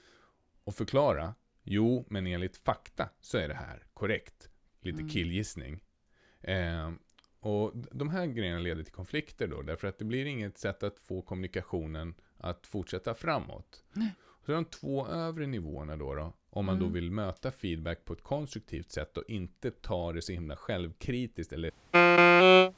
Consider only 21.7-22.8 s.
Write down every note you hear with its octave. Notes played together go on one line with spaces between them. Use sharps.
F3
F3
F#3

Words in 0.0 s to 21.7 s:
Och förklara, jo, men enligt fakta så är det här korrekt. Lite Mm. killgissning. Eh, och de här grejerna leder till konflikter då, därför att det blir inget sätt att få kommunikationen att fortsätta framåt. Nej. Så de två övre nivåerna då, då Om man då Mm. vill möta feedback på ett konstruktivt sätt och inte ta det så himla självkritiskt eller